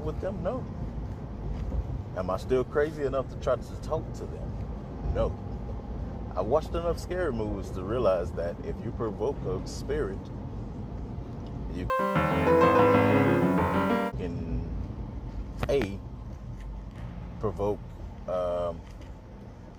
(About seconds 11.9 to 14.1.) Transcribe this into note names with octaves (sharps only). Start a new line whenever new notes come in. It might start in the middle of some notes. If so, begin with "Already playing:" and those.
Already playing: C5
G3
D#2
F1
E3 B4
G#1 C5
G#2 B4
G#1
C#3
F3
F#2
F#1
G3
A#3